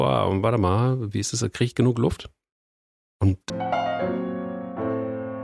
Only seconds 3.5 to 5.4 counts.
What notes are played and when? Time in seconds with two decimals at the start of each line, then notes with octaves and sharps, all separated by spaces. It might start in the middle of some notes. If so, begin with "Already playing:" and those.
Already playing: A2 F3 C4 C5
3.60 F#5
3.72 F5
3.86 D#5
3.99 A#2 F#3 C4 C#5
4.77 A2 A3 C4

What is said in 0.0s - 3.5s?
oh, warte mal, wie ist das, kriege ich genug Luft? Und